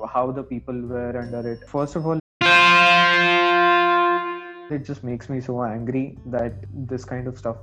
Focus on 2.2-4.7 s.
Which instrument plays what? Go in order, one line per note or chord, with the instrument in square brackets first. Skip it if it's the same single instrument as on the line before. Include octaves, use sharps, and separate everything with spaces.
[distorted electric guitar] F4 C5